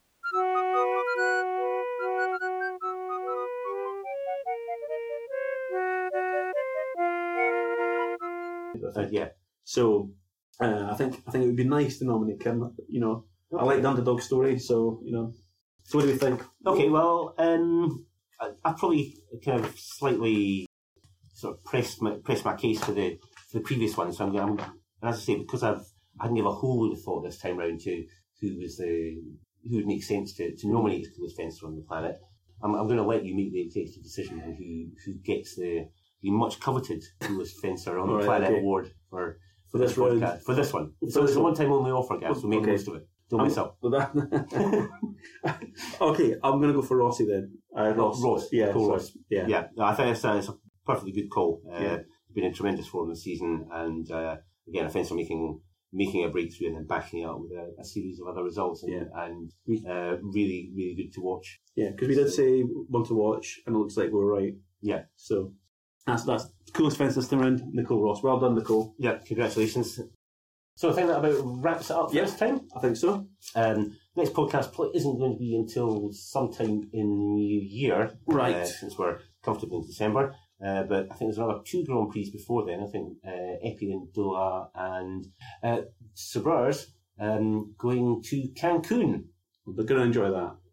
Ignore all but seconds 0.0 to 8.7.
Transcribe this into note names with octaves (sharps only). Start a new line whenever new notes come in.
F6
F#4 E6
D#6
B4 D#6
D6
F6
F#4 F#6
B4
F#4 F6
F#6
F6
F#4 F#6
G6
F#4 E6
D#6
B4 E6
D#6
G4 C#6
C6
C#5 G5
F#5
A#4 F#5
F5
D5
A#4 D#5
D5
C5 C#5
F#4
F#4 D5
D5
C5 D5
D#5
F4 F5
A#4 F#5
F4 A#5
B5
F4 E6
F6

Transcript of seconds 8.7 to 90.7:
did. I Uh, yeah. So uh, I think I think it would be nice to nominate Kim. You know, I like the underdog story, so you know. So what do we think? Okay, well, um, I, I probably kind of slightly sort of pressed my, pressed my case for the the previous one. So I'm, I'm and as I say, because I've I didn't give a whole load of thought this time round to who was the who would make sense to, to nominate the coolest fencer on the planet. I'm, I'm going to let you make the executive decision on who who gets the the much coveted coolest fencer on the right, planet okay. award for For this round. podcast for this one. For So this it's a one. one time only offer, guys. So make the Okay. most of it. Don't I'm- miss out. Well, that- okay, I'm going to go for Rossi then. Uh, Ross, Ross, yeah, cool Ross. yeah, Yeah, no, I think it's, uh, it's a perfectly good call. Uh, Yeah. He's been in tremendous form this season, and uh, again, a fencer making making a breakthrough and then backing up with a, a series of other results, and, Yeah. and uh, really, really good to watch. yeah. Because we did say one to watch, and it looks like we're right. Yeah, So that's that's the coolest fence system round. Nicole Ross, well done, Nicole. yeah, congratulations. So I think that about wraps it up this time. I think so. Um, next podcast isn't going to be until sometime in the new year, Right. uh, since we're comfortable in December. Uh, but I think there's another two Grand Prix before then. I think uh, épée and Doha and uh, Sabreurs um, going to Cancun. They're going to enjoy that.